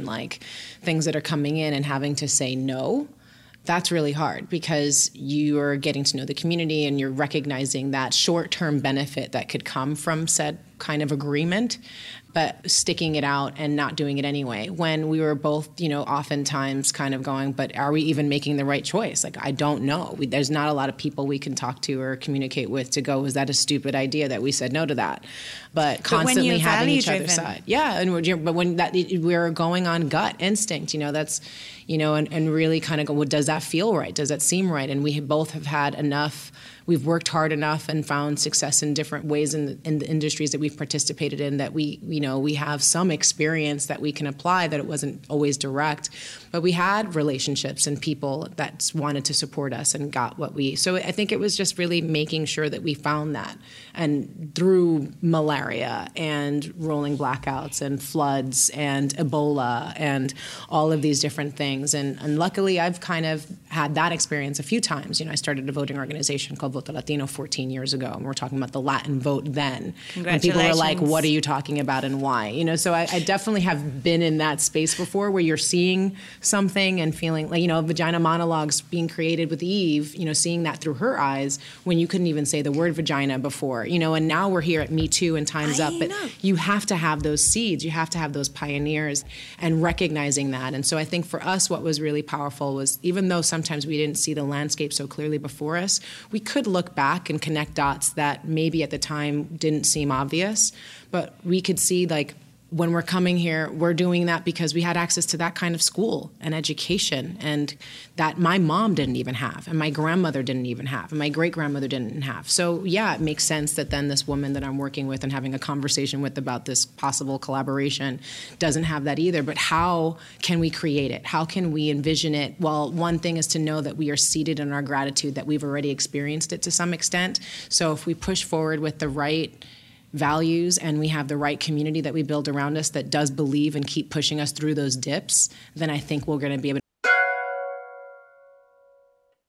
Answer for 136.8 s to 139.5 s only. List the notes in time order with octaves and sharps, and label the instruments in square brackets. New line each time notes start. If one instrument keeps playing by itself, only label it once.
[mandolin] B4 C#5 F5 F#5